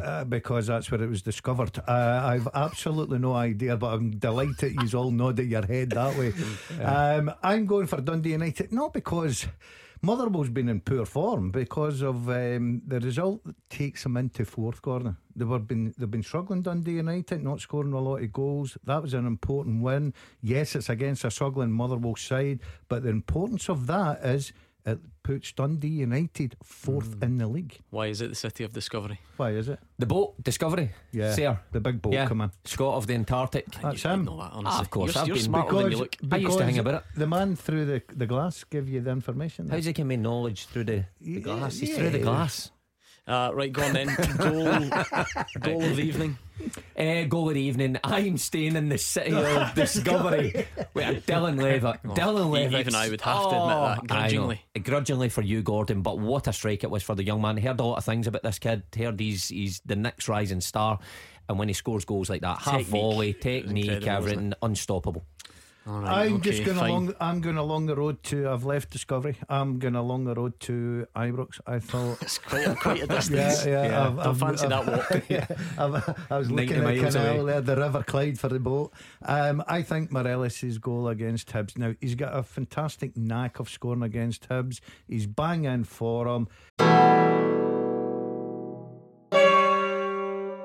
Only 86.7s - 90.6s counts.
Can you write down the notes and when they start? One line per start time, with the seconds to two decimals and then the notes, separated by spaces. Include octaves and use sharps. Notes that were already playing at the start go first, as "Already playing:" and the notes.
86.79 B2 E3 G3 A3 E4
89.32 G3 C#5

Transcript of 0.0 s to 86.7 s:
Uh, because that's where it was discovered. Uh, I've absolutely no idea, but I'm delighted you all nodded your head that way. Um, I'm going for Dundee United, not because Motherwell's been in poor form, because of um, the result that takes them into fourth corner. They were been they've been struggling Dundee United, not scoring a lot of goals. That was an important win. Yes, it's against a struggling Motherwell side, but the importance of that is it puts Dundee United fourth in the league. Why is it the city of discovery? Why is it? The boat Discovery, Yeah, Sir. the big boat yeah, come in. Scott of the Antarctic. That's you, you him. know that, honestly. Ah, of course, You're, I've you're been- smarter than you look. I used to hang about it. The man through the, the glass give you the information. How's he give me knowledge through the, the Yeah, glass? He's yeah. through the glass. Uh, right, go on then. goal, goal of the evening. Uh, goal of the evening. I'm staying in the city of discovery with Dylan Levitt. Dylan e- Levitt. even I would have to admit that, grudgingly. Grudgingly for you, Gordon. But what a strike it was for the young man. Heard a lot of things about this kid. Heard he's he's the next rising star. And when he scores goals like that, half Technique. volley, technique, everything, unstoppable. All right, I'm okay, just going fine. along. I'm going along the road to. I've left Discovery. I'm going along the road to Ibrox. I thought. It's quite a, quite a distance. Yeah, yeah, I've- don't I've- fancy I've- that walk. yeah, I've- was looking at miles canal away. there, the River Clyde for the boat. Um, I think Morelos' goal against Hibs. Now he's got a fantastic knack of scoring against Hibs. He's banging for him.